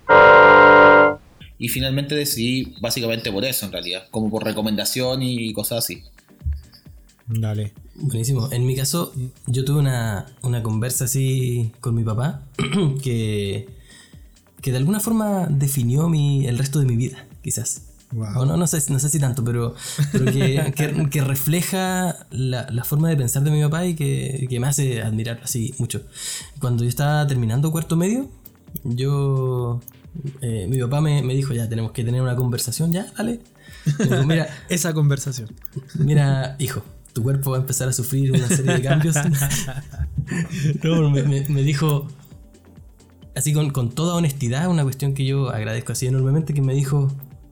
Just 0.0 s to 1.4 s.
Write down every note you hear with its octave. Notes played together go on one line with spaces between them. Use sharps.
G2 D3 C5 A#5 C6 F6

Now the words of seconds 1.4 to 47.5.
Y finalmente decidí básicamente por eso, en realidad, como por recomendación y cosas así. Dale. Buenísimo. En mi caso, yo tuve una, una conversa así con mi papá que, que de alguna forma definió mi, el resto de mi vida, quizás. Wow. O no, sé, no sé si tanto, pero, pero que, que- que refleja la, la forma de pensar de mi papá y que, que me hace admirar así mucho. Cuando yo estaba terminando cuarto medio, yo. eh, mi papá me, me dijo: Ya, tenemos que tener una conversación, ya, dale. Dijo, Mira, Esa conversación. Mira, hijo, tu cuerpo va a empezar a sufrir una serie de cambios. No, me, me- me dijo, así con, con toda honestidad, una cuestión que yo agradezco así enormemente, que me dijo,